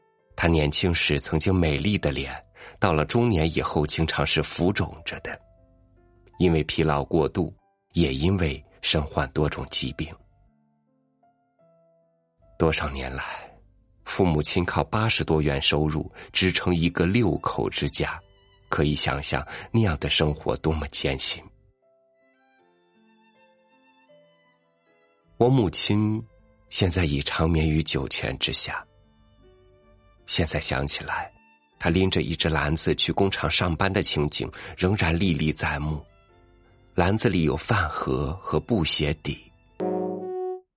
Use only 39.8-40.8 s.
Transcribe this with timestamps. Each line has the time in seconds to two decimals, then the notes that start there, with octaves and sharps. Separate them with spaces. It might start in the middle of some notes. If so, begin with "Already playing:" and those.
Already playing: G#2 F#3
40.18 F#4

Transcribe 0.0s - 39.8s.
她年轻时曾经美丽的脸，到了中年以后，经常是浮肿着的，因为疲劳过度，也因为身患多种疾病。多少年来，父母亲靠八十多元收入支撑一个六口之家，可以想象那样的生活多么艰辛。我母亲现在已长眠于九泉之下。现在想起来，他拎着一只篮子去工厂上班的情景仍然历历在目。篮子里有饭盒和布鞋底，